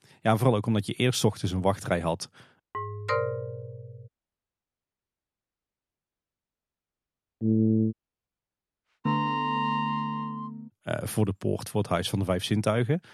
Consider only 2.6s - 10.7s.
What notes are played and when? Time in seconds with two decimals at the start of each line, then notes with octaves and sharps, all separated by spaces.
2.75 G#2
3.08 B2 A#4 C5 D5 C6 F6
7.42 A2
9.05 D3 A3 B3 A#5 C6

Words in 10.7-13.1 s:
voor de poort, voor het Huis van de Vijf Zintuigen.